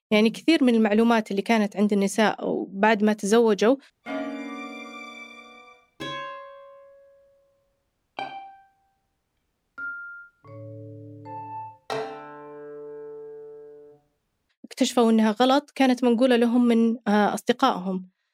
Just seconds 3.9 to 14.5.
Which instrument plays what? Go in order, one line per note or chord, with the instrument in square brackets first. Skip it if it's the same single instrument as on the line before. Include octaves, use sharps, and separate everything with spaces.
[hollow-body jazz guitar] A#3 C#4 D4 [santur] B3 D#5 F5 [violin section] D6
[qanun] C5 C#5
[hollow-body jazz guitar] G5
[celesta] F6
[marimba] A2 C#5 [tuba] D3
[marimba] C5 [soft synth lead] A5
[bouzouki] D3 C5 [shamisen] A3 C4